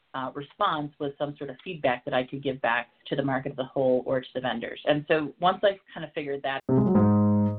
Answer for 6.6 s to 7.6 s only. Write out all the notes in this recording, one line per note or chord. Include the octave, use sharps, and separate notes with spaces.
C3
G#3
F#3
G#2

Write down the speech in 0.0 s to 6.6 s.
uh, response was some sort of feedback that i could give back to the market as a whole or to the vendors and so once i kind of figured that